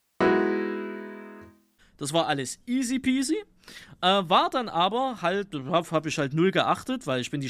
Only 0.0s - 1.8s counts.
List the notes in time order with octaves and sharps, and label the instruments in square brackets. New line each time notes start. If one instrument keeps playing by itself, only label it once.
[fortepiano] G#3 B3 D#4 E4 F#4